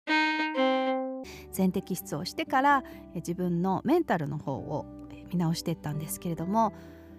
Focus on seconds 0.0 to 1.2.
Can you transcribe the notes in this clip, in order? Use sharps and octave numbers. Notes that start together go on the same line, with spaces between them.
D#4
C4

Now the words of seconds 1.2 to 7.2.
全摘出をしてから自分のメンタルの方を見直していったんですけれども